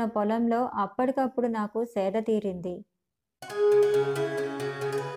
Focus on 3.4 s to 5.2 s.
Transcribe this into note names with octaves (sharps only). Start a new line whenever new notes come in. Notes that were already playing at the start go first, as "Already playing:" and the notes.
F#4
G#3 G#4
C#3
F#4
C#3
C#3 E4
C#3 C#4
C#3 F#4
C#3 G#4
G#4
B4